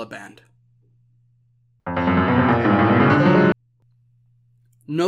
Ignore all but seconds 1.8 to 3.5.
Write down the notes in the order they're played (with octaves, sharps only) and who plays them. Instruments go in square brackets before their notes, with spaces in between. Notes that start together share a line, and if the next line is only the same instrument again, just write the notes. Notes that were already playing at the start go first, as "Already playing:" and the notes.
[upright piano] F2
F2
F#2
F#2
B2
C3
A#2
G#2
G2
A2
B2
C#3
D3
F3
F#3
G#3